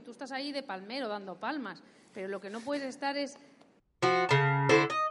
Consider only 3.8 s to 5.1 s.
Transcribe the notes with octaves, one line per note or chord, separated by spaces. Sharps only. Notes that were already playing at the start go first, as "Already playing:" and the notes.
F3 F#4
C#3 A5
D3 E4 A4 C5
D#5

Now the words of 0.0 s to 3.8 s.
Tú estás ahí de palmero dando palmas, pero lo que no puedes estar es